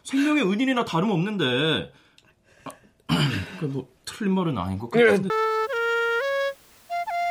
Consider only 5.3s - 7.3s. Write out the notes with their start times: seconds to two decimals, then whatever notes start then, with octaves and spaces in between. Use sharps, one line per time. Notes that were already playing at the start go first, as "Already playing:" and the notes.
Already playing: A4
5.68 C#5
5.73 A#4
6.21 C#5
6.90 F5
7.07 A5
7.10 F5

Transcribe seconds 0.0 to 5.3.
생명의 은인이나 다름없는데. 뭐 틀린 말은 아닌 것 같은데.